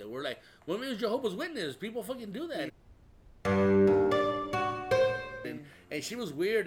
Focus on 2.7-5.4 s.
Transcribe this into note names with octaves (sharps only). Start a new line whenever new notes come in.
G2
D#2
D5
F#4
C5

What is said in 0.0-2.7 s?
And we're like, well, maybe it's Jehovah's Witness. People fucking do that.